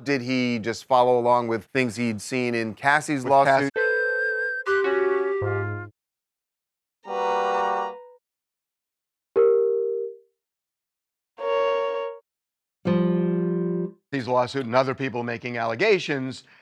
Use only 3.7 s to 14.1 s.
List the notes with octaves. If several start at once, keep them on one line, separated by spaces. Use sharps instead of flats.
A4 B4 C5 G6
G4 C6 D6 F#6 G6
C#4 F#4
G#2 F4
G3 A#3 F#4 B4 A#5
G4 A#4
A#4 C#5
F3 G3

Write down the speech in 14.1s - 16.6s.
Cassie's lawsuit and other people making allegations.